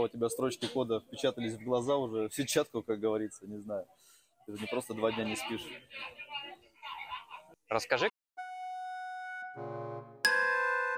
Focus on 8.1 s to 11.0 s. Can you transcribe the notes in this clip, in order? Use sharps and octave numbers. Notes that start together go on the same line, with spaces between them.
F#5
A#2 C#3
B4 C5 A5 G#6